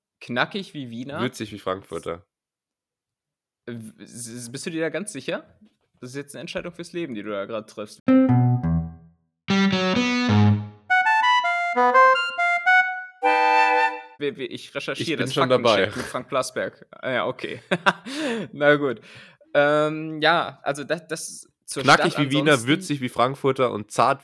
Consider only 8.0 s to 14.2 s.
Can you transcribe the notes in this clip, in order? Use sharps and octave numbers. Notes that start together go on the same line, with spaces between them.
C4
B2
E2
G3
F#3
B3
G#2
F#5
A5
B5
F5
B3
C5
F6
F5
F#5
D#4 B4 G5 A5